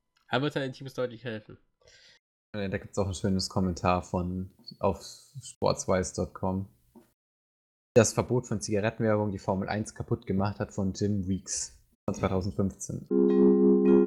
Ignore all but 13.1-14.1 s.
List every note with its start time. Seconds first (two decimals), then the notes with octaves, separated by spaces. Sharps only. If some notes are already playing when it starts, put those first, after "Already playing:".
Already playing: G3 C4 F4 G#4
13.29 G3 C4 F4 G#4
13.85 G3 C4 F4 G#4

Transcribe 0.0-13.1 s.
Aber wird den Teams deutlich helfen. Da gibt es auch ein schönes Kommentar von auf sportswise.com. Das Verbot von Zigarettenwerbung die Formel 1 kaputt gemacht hat von Jim Weeks von 2015,